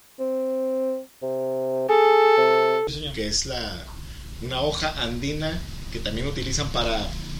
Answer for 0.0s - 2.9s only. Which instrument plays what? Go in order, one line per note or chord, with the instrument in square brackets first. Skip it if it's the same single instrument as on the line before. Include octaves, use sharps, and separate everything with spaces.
[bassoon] C4
C3
[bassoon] G#4 [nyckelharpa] A4
[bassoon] C3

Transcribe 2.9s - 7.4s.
que es la una hoja andina que también utilizan para